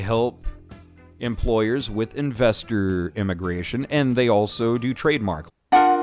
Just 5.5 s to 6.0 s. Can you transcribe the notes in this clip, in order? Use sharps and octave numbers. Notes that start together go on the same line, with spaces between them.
D4 F4 A#4 F#5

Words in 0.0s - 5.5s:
help employers with investor immigration, and they also do trademark